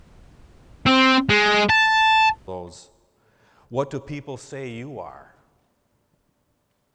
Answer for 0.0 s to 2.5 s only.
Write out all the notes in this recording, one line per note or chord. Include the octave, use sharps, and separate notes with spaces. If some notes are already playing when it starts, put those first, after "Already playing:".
C4
G#3
A5